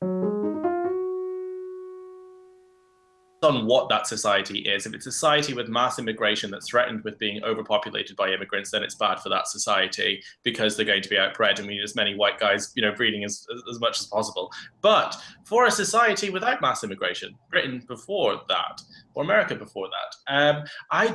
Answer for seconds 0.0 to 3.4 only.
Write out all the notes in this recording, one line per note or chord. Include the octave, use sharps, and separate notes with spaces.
F#3
G#3
D#4
D#4
F4
F#4